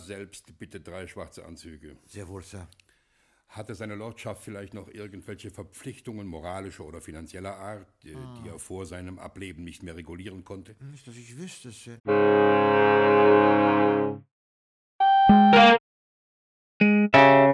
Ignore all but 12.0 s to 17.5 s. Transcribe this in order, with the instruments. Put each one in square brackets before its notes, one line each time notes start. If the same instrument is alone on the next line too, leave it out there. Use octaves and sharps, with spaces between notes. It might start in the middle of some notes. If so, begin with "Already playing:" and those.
[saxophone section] G#2 C#3
[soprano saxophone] G5
[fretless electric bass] G#3
[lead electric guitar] A#4 F5
[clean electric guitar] G#3
[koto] C#3 [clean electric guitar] G4 E5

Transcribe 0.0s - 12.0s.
selbst bitte drei schwarze Anzüge. Sehr wohl, Sir. Hatte seine Lordschaft vielleicht noch irgendwelche Verpflichtungen moralischer oder finanzieller Art, äh, Ah. die er vor seinem Ableben nicht mehr regulieren konnte? Nicht, dass ich wüsste, Sir.